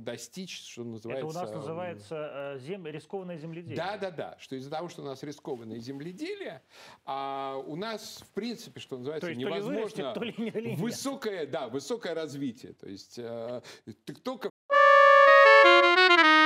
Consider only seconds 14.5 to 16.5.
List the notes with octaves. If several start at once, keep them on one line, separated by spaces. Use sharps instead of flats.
C#5 D5
D#5
A4
F4
F4
F#4
F4
E4
D#4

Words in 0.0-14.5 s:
достичь, что называется... Это у нас называется э, зем... рискованное земледелие. Да, да, да. Что из-за того, что у нас рискованное земледелие, а у нас, в принципе, что называется, то невозможно... То ли вырастет, то ли не, высокое, да, высокое развитие. То есть э, только